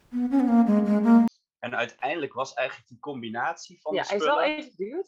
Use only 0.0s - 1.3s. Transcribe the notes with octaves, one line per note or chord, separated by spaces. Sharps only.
B3
C#4
B3
A#3
G#3
G#3
A#3